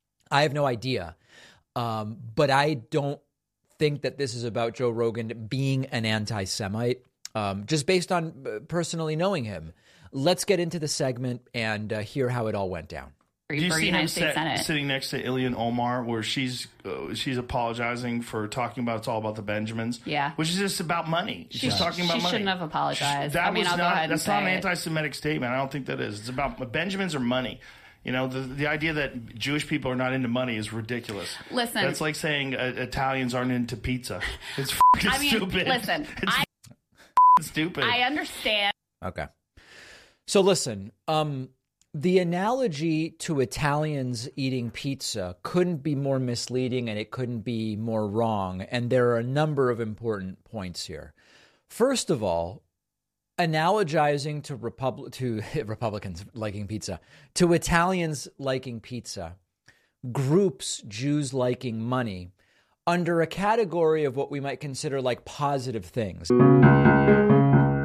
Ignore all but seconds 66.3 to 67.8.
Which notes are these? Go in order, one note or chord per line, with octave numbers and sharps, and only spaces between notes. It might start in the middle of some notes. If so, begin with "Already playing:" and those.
Already playing: B2
C#3
C#2
C#2
G#3
C#3
C#2